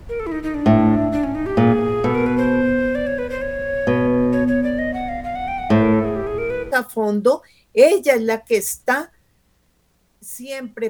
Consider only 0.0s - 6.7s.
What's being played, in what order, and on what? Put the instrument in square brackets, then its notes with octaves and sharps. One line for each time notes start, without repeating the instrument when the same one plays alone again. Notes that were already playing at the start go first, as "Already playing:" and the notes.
[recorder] A#4
A4
E4
D#4
D#4
D4
[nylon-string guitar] A2
[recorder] D4
C#4
D#4
G4
[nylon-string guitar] A#2 [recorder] G#4
[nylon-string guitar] B2 [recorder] A4
[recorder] A#4
B4
C5
D5
C#5
B4
C5
C#5
[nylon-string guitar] B2
[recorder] C#5
C#5
D5
D#5
F#5
F5
F5
F#5
G5
F#5
[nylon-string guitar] A2 [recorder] C5
[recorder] A#4
A4
G#4
G4
G#4
A#4
B4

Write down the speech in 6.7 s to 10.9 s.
a fondo, ella es la que está siempre